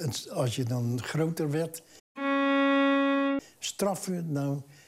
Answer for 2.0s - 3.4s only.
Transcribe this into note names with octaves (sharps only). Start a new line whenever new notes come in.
C#4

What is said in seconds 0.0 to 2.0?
als je dan groter werd,